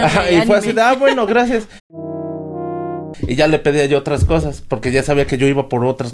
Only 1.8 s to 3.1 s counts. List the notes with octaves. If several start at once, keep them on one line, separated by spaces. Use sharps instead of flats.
F#2 D#3 E4
F4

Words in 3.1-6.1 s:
Y ya le pedía yo otras cosas, porque ya sabía que yo iba por otras